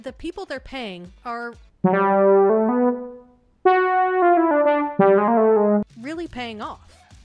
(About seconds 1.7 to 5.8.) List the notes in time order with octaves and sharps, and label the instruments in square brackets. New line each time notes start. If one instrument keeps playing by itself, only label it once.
[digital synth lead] F#3
G3
A3
B3
F#4
F4
E4
D4
D4
G3
G#3
A#3
A3
G#3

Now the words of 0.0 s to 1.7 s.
the people they're paying are